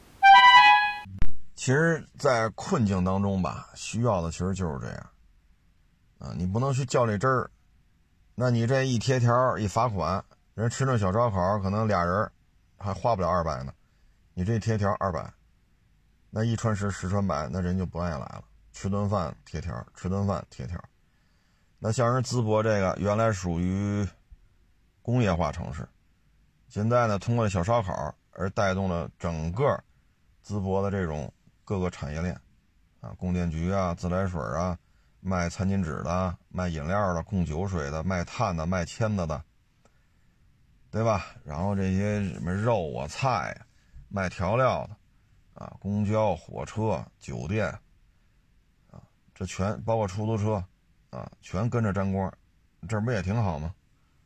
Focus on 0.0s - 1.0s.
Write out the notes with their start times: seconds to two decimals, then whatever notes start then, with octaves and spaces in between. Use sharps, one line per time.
0.23 G5
0.33 B5
0.44 B5
0.55 G#5